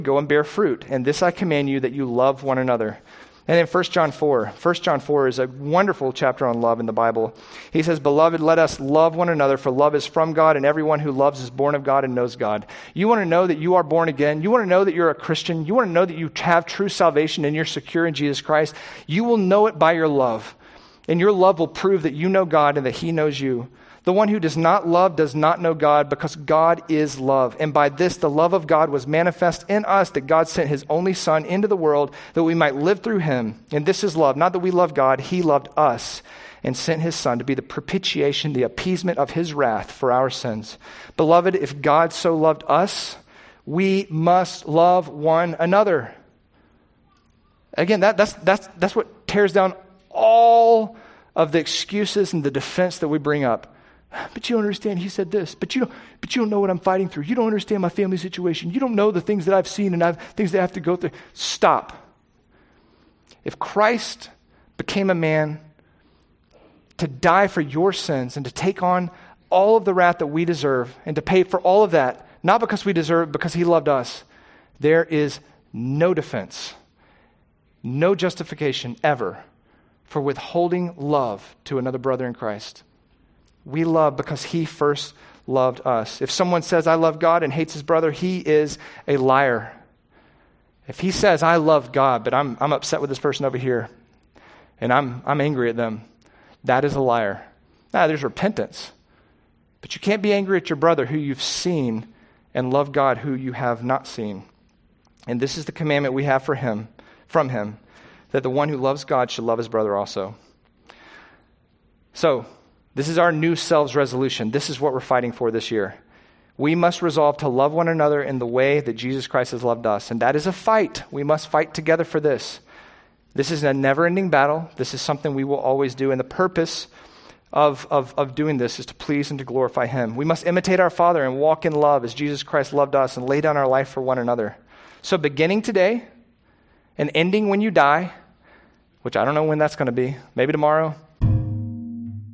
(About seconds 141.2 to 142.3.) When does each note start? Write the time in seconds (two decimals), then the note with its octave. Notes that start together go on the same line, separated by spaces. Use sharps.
141.21 G#2 A#3